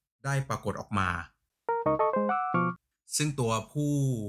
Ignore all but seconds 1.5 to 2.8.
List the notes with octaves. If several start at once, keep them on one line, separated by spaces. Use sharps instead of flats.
A#4
C#2 D#4 A#4 D#5 C#6
A4 D#5 C#6
G#3 C5
F#5 D6 E6
B2 F3 C#6 D6 F6